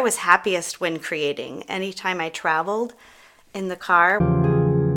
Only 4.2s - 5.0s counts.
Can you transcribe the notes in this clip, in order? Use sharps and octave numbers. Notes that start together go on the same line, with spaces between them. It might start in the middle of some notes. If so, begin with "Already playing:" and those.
Already playing: E2 C#3 F3 A3 F4 G4
G#4